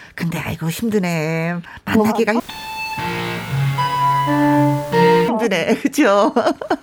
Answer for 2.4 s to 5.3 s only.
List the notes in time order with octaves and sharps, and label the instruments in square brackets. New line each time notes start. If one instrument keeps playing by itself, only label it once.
[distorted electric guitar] A5
F3 A#3
C#3
[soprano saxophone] B5
D4
[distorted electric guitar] F3 [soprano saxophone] A#4